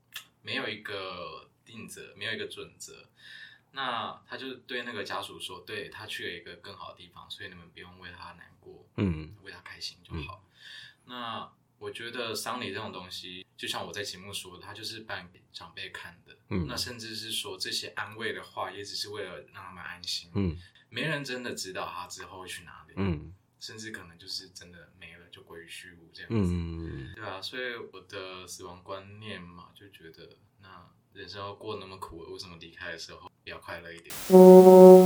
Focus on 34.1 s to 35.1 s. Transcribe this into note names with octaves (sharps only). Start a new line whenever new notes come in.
F#3
F#3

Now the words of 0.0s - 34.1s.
没有一个。定则没有一个准则，那他就对那个家属说：“对他去了一个更好的地方，所以你们不用为他难过，嗯，为他开心就好。”那我觉得丧礼这种东西，就像我在节目说的，他就是办给长辈看的，嗯，那甚至是说这些安慰的话，也只是为了让他们安心，嗯，没人真的知道他之后会去哪里，嗯，甚至可能就是真的没了，就归于虚无这样子，嗯，对啊，所以我的死亡观念嘛，就觉得那。人生要过那么苦，为什么离开的时候比较快乐一点？